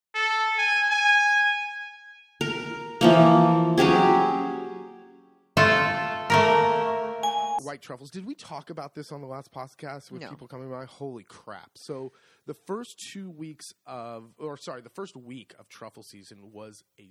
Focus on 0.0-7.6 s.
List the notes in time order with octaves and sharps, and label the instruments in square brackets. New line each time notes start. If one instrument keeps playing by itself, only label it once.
[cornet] A4
G#5
G#5
[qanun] A#4
E3 F3 A#3
F#3 C#4 G4 G#4
[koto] A3 F4 A4
A3 A#3 A#4
[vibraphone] G#5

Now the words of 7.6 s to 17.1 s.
white truffles. Did we talk about this on the last podcast with No. people coming by? Holy crap! So the first two weeks of, or sorry, the first week of truffle season was a